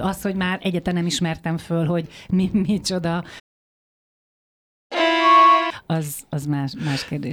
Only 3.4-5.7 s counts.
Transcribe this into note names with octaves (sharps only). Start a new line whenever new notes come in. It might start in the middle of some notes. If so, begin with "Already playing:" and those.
E4 F4
C#6